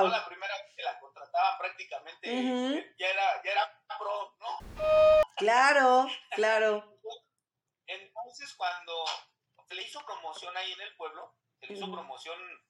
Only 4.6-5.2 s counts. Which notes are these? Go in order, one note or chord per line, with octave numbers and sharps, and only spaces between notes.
D#5